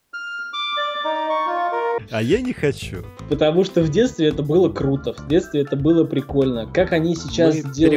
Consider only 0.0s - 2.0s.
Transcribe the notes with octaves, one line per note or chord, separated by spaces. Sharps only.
F6
D6
D5
D#4
C#6
F4
A#4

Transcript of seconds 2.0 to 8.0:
а я не хочу. Потому что в детстве это было круто, в детстве это было прикольно. Как они сейчас Мы сделали...